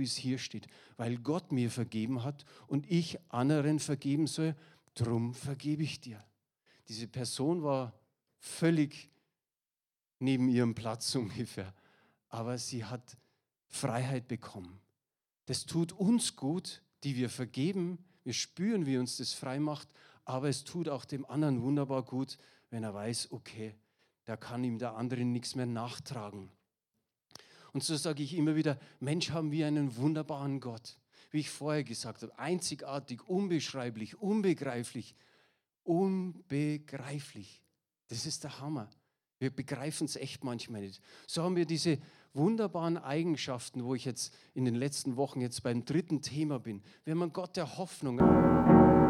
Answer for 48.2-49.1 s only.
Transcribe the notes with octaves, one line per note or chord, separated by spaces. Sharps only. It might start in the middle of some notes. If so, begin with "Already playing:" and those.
Already playing: E1 D#2 D#3 F#3
E1 D#2 D#3 F#3